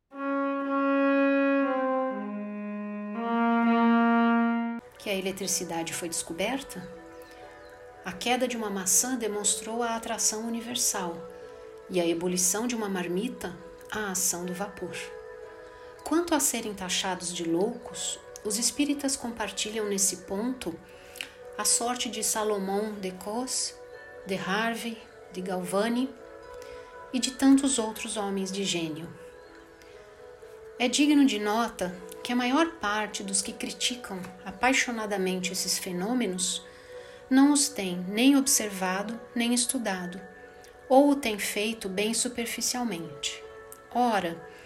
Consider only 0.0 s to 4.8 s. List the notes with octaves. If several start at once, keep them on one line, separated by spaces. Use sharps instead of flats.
C#4
C#4
C4
G#3
A#3
A#3